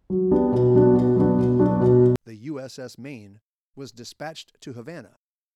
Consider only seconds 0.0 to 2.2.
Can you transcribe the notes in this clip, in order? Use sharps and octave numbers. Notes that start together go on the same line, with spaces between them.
F#3
B3 D4 G4
B2
F#3 B3 D4 F#4
B2
F#3 B3 D4 F#4
B2
F#3 B3 D4 F#4
B2